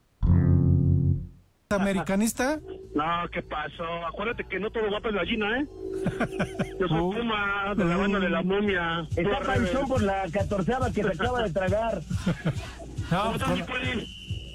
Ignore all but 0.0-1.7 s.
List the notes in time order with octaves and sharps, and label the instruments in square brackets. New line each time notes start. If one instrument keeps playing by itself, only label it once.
[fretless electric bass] F#1 F2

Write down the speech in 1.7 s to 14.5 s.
americanista? No, ¿qué pasó? Acuérdate que no todo guapo es gallina, ¿eh? Yo soy Puma de la banda de la momia. Está panzón por la catorceava que se acaba de tragar. ¿Cómo estás, poli?